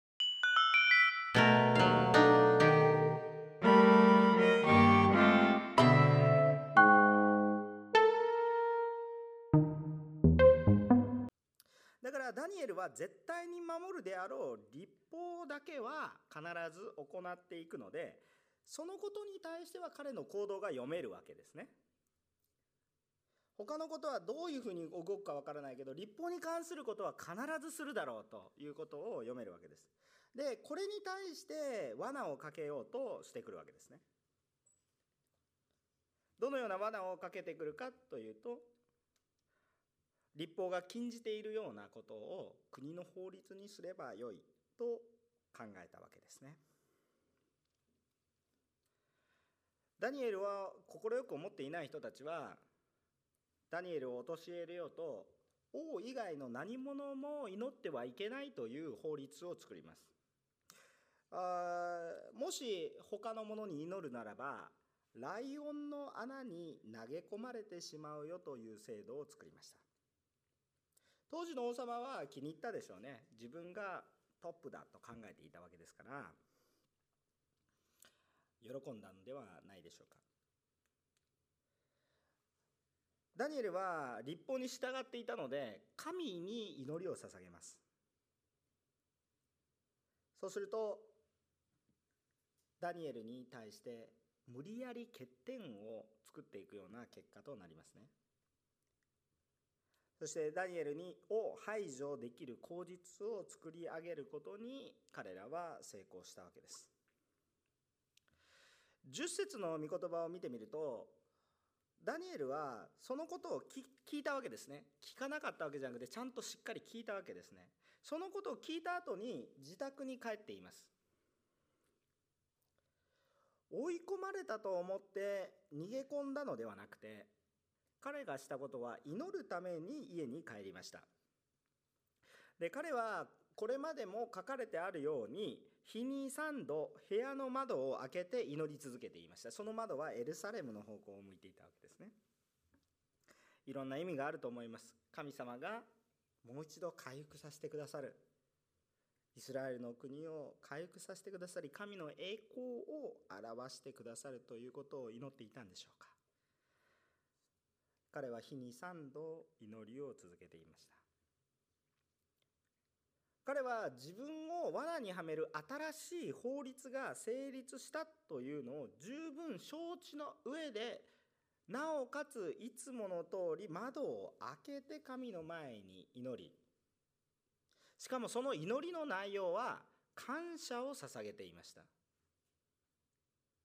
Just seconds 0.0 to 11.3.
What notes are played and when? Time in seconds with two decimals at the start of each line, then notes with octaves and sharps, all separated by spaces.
0.20 F#7
0.43 F#6
0.56 E6
0.74 D7
0.91 B6
1.34 B2 A3 A#4
1.75 D#2 F#3 F5
2.14 D4 D#4 A4
2.60 D#3 G4
3.62 G3 A3 A#4 B5
4.35 F#3 A#4 D#5
4.64 G2 D#3 A#3 G4 C#6 D6
5.13 G#3 A3 C4 F4 G4 A4
5.78 B2 D3 C4 E5 B5
6.77 G#2 G5 C#6 F#6
7.95 A4 A#4
9.54 D#3
10.24 E2
10.39 C5
10.67 G#2
10.90 B3